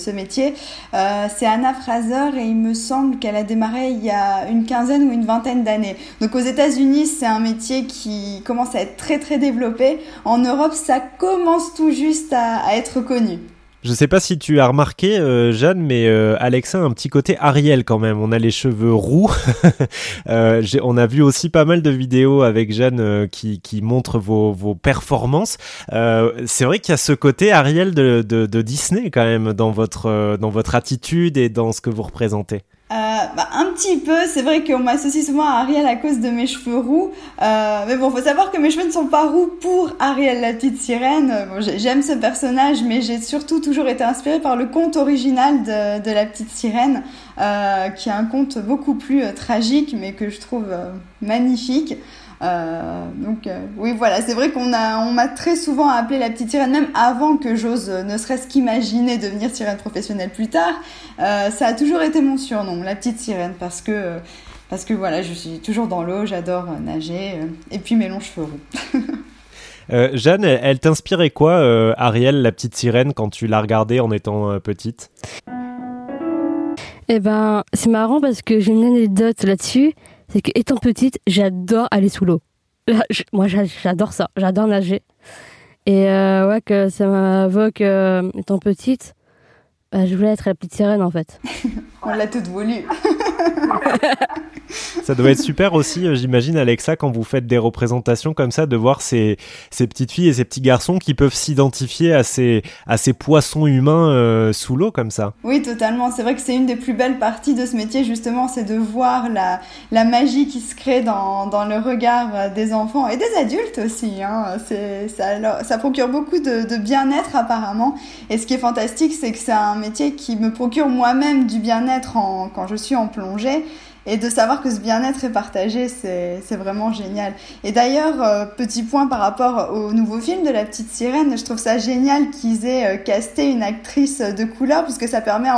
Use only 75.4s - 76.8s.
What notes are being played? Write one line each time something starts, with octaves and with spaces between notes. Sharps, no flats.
B3
B3
C#4
E4
D4
C#4